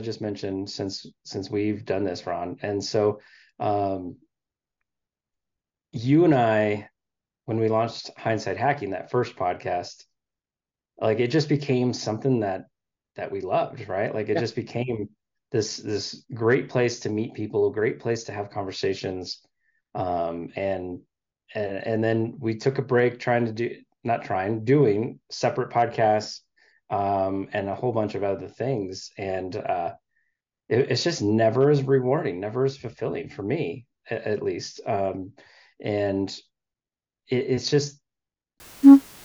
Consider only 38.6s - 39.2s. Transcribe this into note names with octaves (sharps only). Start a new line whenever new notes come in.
C#4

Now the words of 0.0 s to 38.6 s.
I just mentioned, since since we've done this, Ron. And so um, you and I, when we launched Hindsight Hacking, that first podcast, like it just became something that that we loved, right? Like it Yeah. just became this this great place to meet people, a great place to have conversations um, and and and then we took a break trying to do not trying doing separate podcasts um, and a whole bunch of other things. And uh, it, it's just never as rewarding never as fulfilling for me at, at least. Um, and it, it's just